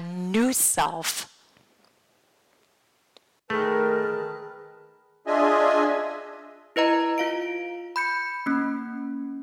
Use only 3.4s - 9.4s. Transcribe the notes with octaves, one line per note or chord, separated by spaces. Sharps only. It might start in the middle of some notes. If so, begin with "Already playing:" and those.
D#3 A3 G#4 A#4 B4 A5
D4 F4 G#4 D#5 E5 G#5
E4 B4 D#5 A#5
F4 F5 D7
B5 G6 C#7
A#3 C#4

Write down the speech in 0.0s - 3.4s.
new self.